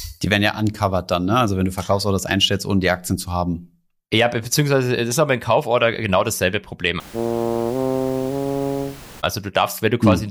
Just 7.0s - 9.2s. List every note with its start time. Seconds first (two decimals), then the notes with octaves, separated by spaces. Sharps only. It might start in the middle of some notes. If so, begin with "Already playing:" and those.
7.15 A#2
7.73 C3
8.30 C#3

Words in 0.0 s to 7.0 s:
Die werden ja uncovered dann, ne? Also wenn du Verkaufsorders einstellst, ohne die Aktien zu haben. Ja, beziehungsweise es ist aber in Kauforder genau dasselbe Problem.